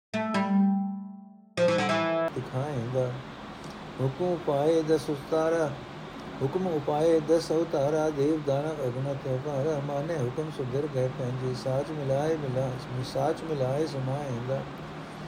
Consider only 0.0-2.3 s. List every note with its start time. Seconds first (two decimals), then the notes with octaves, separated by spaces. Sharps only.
0.14 A3
0.34 G3
1.57 F3
1.68 E3
1.78 D3
1.89 E3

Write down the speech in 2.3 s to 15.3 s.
ਦਿਖਾਇਂਦਾ ਹੁਕਮ ਪਾਏ ਦਸ ਉਸਤਾਰਾ, ਹੁਕਮ ਉਪਾਏ ਦਸ ਅਵਤਾਰਾ, ਦੇਵ ਦਾਨਵ ਅਗਨਤ ਅਪਾਰਾ ਮਾਨੇ ਹੁਕਮ ਸੁਧਰ ਗਏ ਪੰਜੀ, ਸਾਚ ਮਿਲਾਏ ਮਿਲਾ ਸਾਚ ਮਿਲਾਏ ਸਮਾਇਂਦਾ